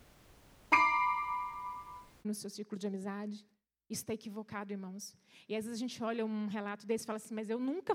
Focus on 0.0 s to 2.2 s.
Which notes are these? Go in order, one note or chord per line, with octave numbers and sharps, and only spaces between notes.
A#5 B5 D6 C7 D7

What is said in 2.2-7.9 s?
no seu círculo de amizade, isso está equivocado, irmãos. E às vezes a gente olha um relato desse e fala assim, mas eu nunca